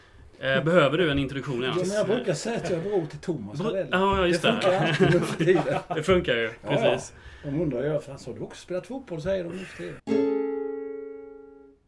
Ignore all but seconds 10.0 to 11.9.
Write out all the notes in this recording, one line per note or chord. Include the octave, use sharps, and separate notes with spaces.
C#4 G#4 A4 C#5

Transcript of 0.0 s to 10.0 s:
behöver du en introduktion ja, men jag brukar säga att jag beror till Thomas Ravelli. Ja, just det funkar det. alltid nu för tiden. Det funkar ju. Ja, Precis. De undrar ju, fan så har du också spelat fotboll säger de nu för tiden.